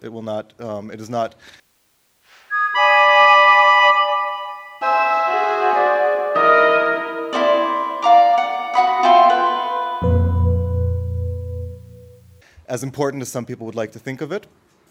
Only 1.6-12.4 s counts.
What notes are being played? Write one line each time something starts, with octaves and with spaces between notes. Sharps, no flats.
D#6 G#6
D5 G#5 B5 D6
C5 E5 G#5 E6
F#4 G#4
D5
E4 A#4 D#5 D#6
E4 F#4 C5 D5
D5 F5 A#5 D6
F#5
F#4 F#5 B5 D#6
F4 E5 G5 C6
B4
F2 A#2 B4